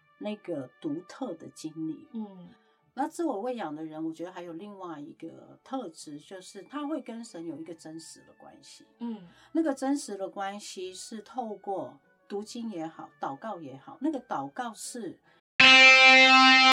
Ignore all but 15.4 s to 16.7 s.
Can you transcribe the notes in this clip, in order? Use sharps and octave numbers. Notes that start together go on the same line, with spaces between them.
C4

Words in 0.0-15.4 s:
那个独特的经历。嗯那自我喂养的人，我觉得还有另外一个特质，就是他会跟神有一个真实的关系。嗯。那个真实的关系是透过读经也好，祷告也好，那个祷告是